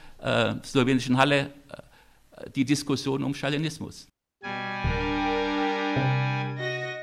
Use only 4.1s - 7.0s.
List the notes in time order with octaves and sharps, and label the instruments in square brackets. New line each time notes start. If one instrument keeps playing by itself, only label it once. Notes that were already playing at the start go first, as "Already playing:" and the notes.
[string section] B2 [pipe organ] G3 G#5
[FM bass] D1 [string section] D4 G4 A#4
[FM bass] C3
[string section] F#4 D#5 A#6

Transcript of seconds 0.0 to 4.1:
äh, slowenischen Halle die Diskussion um Stalinismus.